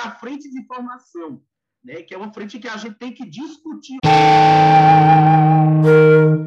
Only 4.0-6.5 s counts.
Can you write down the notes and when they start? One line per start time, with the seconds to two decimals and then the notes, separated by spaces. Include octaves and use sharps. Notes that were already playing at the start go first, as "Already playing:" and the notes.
4.04 D#3 A4 G5
5.84 A#4